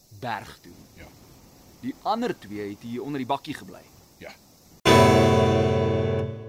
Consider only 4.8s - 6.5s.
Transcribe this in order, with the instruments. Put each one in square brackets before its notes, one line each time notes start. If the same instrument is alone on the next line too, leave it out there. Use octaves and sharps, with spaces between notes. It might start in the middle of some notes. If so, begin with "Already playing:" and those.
[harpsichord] C2 F#2 A2 F#3 A3 B3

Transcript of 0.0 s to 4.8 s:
berg toe. Ja. Die ander twee het hier onder die bakkie gebly. Ja.